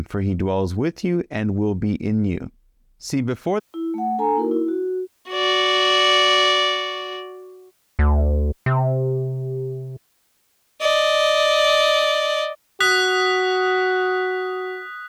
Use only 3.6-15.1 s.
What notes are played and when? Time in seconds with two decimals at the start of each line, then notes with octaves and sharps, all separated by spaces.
3.74 E4
3.94 A3 F#5
4.18 D4 A4 G#5 A#5
4.36 A#3 D#4 E4 F#4 A#4
4.51 E4
4.68 F#4
5.30 F#4 D5
7.99 D2
8.66 C3
10.81 D5 D#5
12.80 F#4 D#6 F#6 B6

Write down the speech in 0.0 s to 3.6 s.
for he dwells with you and will be in you. See, before